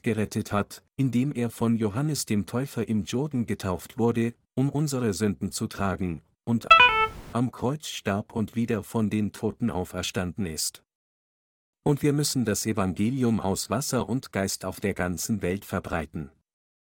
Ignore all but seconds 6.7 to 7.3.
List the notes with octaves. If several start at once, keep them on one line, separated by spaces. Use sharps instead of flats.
E5
B4
A4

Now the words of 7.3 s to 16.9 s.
am Kreuz starb und wieder von den Toten auferstanden ist. Und wir müssen das Evangelium aus Wasser und Geist auf der ganzen Welt verbreiten.